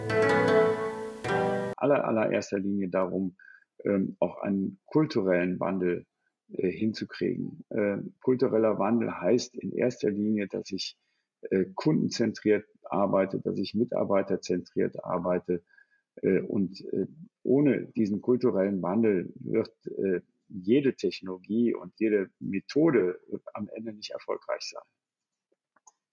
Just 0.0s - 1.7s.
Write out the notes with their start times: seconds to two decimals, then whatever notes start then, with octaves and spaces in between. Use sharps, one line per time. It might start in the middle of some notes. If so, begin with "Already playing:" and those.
Already playing: A2 B3
0.10 A3
0.22 C#4
0.29 B3
0.48 A3
1.24 B2 G3